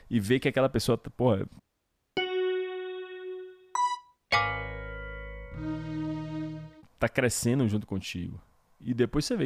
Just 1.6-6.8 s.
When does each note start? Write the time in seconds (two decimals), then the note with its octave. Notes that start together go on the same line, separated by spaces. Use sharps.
2.17 F#4
3.75 B5
4.32 G#1 A#4 B4 C#5 F5 G#5 D6
5.51 A#1 D#3 D#4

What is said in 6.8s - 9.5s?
tá crescendo junto contigo. E depois você vê.